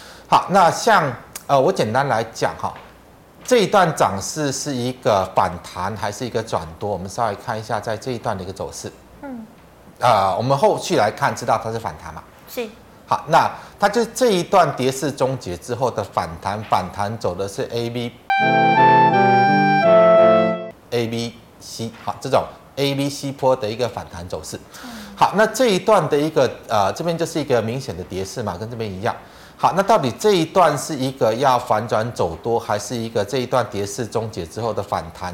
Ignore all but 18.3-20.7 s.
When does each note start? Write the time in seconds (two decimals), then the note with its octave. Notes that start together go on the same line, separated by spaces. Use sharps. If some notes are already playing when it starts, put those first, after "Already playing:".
Already playing: G5
18.41 C3 E3 A3
18.75 C3 E3 A3 A5
19.11 B2 G3 G5
19.47 D3 G3
19.82 A2 F3 A3 E5
20.17 A2 F3 A3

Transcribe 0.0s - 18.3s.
好，那像呃，我简单来讲哈，这一段涨势是一个反弹还是一个转多？我们稍微看一下在这一段的一个走势。嗯。啊、呃，我们后续来看，知道它是反弹嘛？是。好，那它就这一段跌势终结之后的反弹，反弹走的是 A B